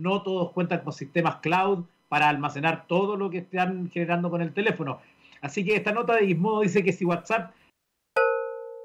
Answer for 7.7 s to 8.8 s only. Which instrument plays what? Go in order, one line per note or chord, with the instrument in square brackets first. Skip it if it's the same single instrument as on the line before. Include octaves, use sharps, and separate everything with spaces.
[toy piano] A#4 C5 A5